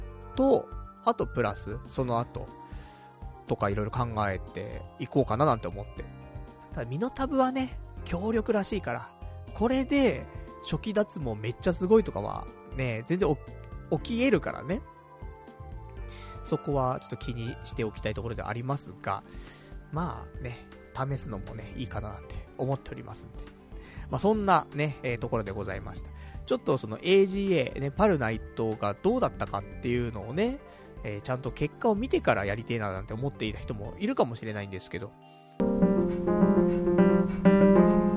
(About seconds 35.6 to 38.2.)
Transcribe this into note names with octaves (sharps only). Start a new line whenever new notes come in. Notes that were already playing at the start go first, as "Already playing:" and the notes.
Already playing: G3 A#3 C4
G3
F3
F3 G#3
G3
F3
F3
G3
F3
G3
G3
F3 G#3